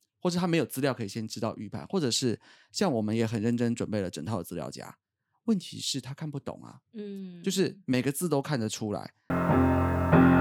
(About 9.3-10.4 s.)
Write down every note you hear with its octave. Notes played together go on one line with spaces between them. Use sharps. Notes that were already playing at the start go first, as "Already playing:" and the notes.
Already playing: F1 F2 C3
F1 F2 C3
F1 F2 C3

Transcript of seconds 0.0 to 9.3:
或者他没有资料可以先知道预判，或者是像我们也很认真准备了整套的资料夹，问题是他看不懂啊，嗯，就是每个字都看得出来，